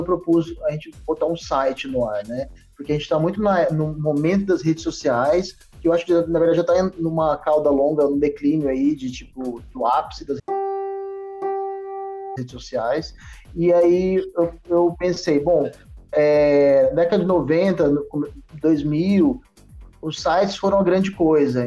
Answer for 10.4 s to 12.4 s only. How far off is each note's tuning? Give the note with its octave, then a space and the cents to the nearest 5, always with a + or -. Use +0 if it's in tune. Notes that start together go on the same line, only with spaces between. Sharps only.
G4 -5
G4 -10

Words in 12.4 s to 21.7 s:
redes sociais. E aí eu, eu pensei, bom, é, década de 90, 2000, os sites foram uma grande coisa.